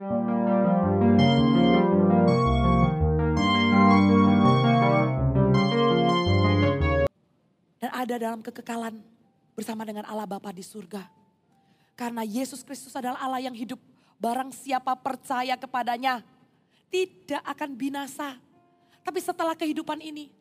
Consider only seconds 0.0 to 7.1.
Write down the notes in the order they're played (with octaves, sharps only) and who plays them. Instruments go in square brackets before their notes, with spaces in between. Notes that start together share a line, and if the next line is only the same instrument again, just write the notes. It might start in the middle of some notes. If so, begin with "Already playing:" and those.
Already playing: [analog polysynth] G3
A#2
A#3
G3
F3
G2
A#3
C#3 C6
D#2
F3
G3
G2
A#3
C3 C#6
C2
F3
D#3
D#2
A#3
G2 C6
A#3
G3
G2 C#6
A#3
D#3
C3 C#6
A#3
G3
C3
C#2
G3
C#3 C6
A#3
F3
F3 C6
G2
G#3
C#3 C#5
D#2 C#5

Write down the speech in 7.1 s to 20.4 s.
dan ada dalam kekekalan bersama dengan Allah Bapa di surga. Karena Yesus Kristus adalah Allah yang hidup. Barang siapa percaya kepadanya, tidak akan binasa. Tapi setelah kehidupan ini,